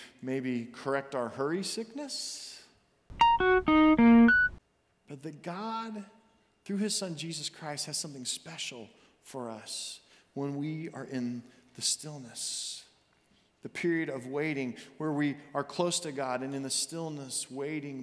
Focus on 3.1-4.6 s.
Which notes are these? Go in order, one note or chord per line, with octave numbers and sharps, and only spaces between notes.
A#5
F#4
D#4
A#3
F#6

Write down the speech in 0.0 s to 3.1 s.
maybe correct our hurry sickness,